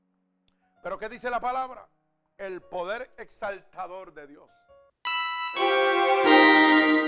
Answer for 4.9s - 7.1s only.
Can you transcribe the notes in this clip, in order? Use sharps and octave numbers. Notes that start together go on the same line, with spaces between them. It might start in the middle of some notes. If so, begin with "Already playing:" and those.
B5 E6
F4 G4 C5 C#6
D#4 A#4 A#5 C6 B6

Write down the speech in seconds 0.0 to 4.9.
Pero ¿qué dice la palabra? El poder exaltador de Dios.